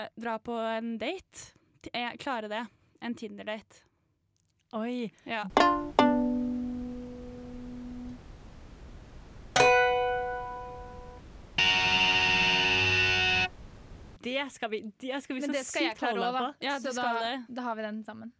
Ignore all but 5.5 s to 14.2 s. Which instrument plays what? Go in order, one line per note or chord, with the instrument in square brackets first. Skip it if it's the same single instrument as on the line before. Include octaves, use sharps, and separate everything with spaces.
[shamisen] D4 F4
[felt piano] B3 [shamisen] D4
[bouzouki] B4 F#5
[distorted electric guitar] F#4 A#4